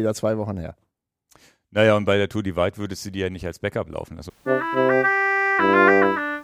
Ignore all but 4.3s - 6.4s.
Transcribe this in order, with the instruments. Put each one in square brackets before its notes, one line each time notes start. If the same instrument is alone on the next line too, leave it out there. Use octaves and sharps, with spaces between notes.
[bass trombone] C3 [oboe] D4
[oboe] E4
[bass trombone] C3 [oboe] E4
[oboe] G4
G4
[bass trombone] G2 [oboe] E4
[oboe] F4
G4
E4
D4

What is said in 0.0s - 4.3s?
wieder zwei Wochen her. Naja, und bei der Tour Divide würdest du die ja nicht als Backup laufen lassen,